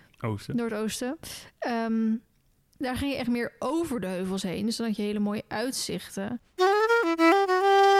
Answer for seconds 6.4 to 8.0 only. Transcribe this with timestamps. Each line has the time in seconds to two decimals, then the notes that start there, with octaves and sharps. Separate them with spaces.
6.59 F#4
6.67 G4
6.73 G#4
6.80 A4
6.88 A#4
7.03 E4
7.18 E4
7.32 G4
7.47 F#4
7.61 G4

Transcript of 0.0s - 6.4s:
Oosten. noordoosten. Ehm, daar ging je echt meer over de heuvels heen. Dus dan had je hele mooie uitzichten.